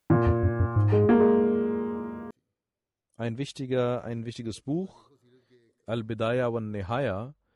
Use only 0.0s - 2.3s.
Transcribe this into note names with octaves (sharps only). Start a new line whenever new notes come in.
A#2 D#3
F2
F#2
F#2
G#2
G#3
A#3
G#3